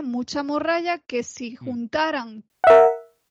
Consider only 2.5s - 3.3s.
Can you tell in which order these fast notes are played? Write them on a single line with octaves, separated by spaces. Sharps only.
F#5 E5 A#4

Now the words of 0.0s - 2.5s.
mucha morralla que si mm. juntaran